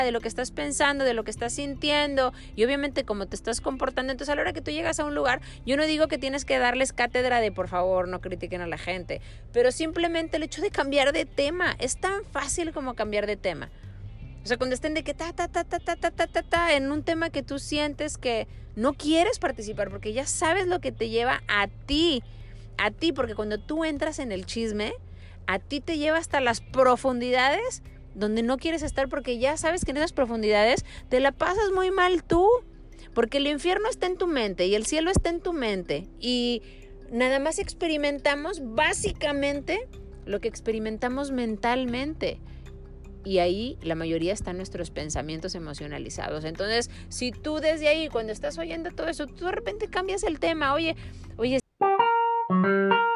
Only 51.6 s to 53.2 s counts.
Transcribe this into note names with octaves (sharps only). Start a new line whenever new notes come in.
G4
A#4
F#3
G3
A#4